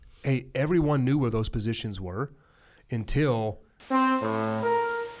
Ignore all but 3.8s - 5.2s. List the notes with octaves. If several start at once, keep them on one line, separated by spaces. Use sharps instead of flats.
C4
A2
A#4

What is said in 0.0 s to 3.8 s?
Hey, everyone knew where those positions were until